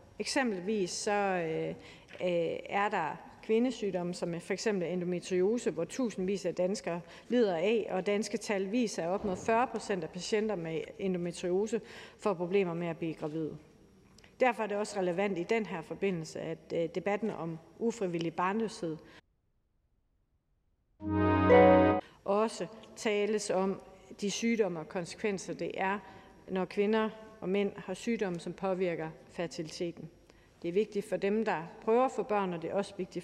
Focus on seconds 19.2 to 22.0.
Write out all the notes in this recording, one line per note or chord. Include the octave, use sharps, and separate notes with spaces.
F#2 G#3 D#4
B4 C#5 F#5